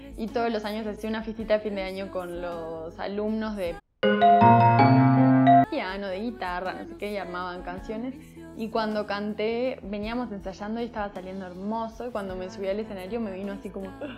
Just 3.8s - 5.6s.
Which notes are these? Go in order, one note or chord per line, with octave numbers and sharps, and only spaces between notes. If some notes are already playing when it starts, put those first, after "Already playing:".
G#3 C5
F5
A#2 A#5
A#5
C3 G#5
C4
F5